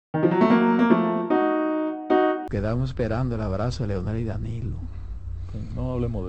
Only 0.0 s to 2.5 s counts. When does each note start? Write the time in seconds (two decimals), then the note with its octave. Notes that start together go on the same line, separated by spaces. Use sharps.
0.14 D#3
0.23 F3
0.31 F#3
0.41 A3
0.50 F#3 A#3
0.79 A#3
0.90 F3 A3
1.30 D#4 F#4
2.10 D#4 F#4